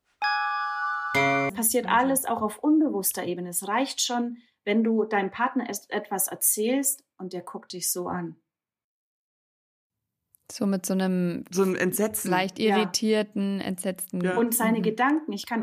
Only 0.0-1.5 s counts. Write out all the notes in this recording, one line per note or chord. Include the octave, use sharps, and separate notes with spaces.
G#5 D6 E6 F#6 G#6
C#3 C7 D7